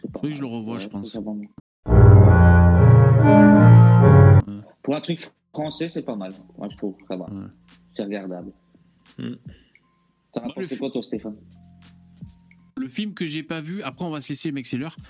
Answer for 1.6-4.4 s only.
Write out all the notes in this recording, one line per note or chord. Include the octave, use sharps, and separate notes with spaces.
A#1 G2
F2
A#2 C#3
G#3 D4
A#2 F3
G2 C#3